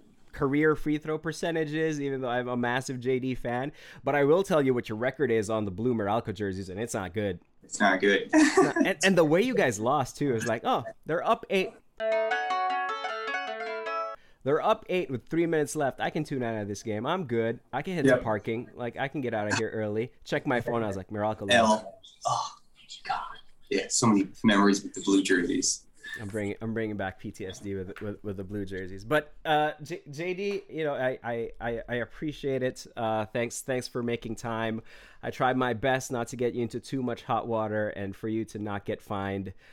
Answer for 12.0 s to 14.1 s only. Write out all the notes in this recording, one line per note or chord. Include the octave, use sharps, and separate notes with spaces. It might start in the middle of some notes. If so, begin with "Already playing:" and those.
Already playing: A3
D#4
C#4 F#5
F#4
C#4
A4
F#5
A3 F5
C#4
F#5
A3
F5
E4
C#4 E5